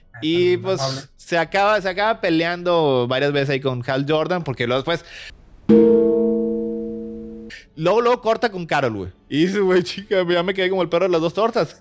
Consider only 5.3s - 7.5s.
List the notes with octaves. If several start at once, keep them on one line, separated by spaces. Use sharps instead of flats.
A3 E4 A#4